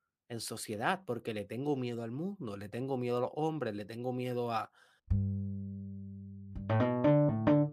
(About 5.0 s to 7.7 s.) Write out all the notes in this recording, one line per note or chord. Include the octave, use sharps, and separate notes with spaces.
G2
G2
A2
B2
D3
A2
D3